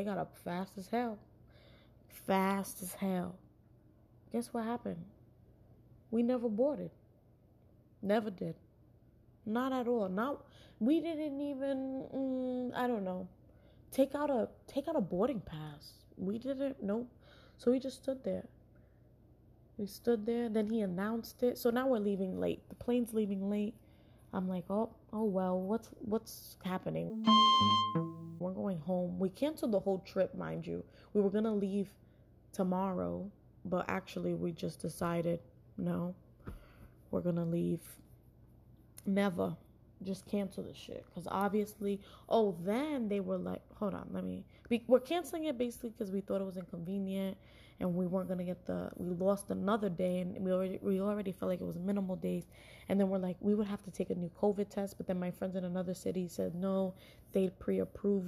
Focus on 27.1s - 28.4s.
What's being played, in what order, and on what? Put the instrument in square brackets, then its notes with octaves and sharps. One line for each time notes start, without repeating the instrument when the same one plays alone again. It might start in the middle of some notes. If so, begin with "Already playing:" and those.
Already playing: [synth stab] A3
[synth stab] A3 [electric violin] C6
[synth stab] G#2
E3